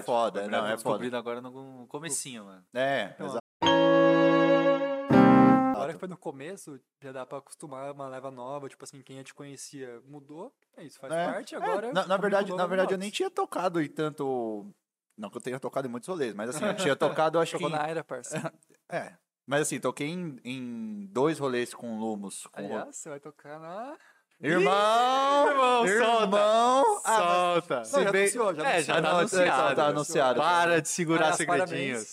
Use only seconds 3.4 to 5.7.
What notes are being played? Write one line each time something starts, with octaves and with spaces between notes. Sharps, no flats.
E3 C#4 C#5 A#5 G7
D#2 C3 G3 C4